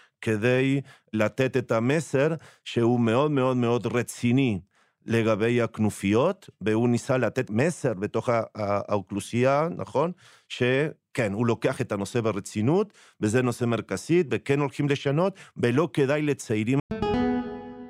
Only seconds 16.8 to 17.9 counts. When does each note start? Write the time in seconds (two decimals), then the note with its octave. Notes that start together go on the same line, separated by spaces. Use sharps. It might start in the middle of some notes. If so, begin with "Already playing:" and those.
16.91 A3
17.02 G#4
17.14 B3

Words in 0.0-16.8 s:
כדי לתת את המסר שהוא מאוד מאוד מאוד רציני לגבי הכנופיות, והוא ניסה לתת מסר בתוך האוכלוסייה, נכון? שכן, הוא לוקח את הנושא ברצינות, וזה נושא מרכזי, וכן הולכים לשנות, ולא כדאי לצעירים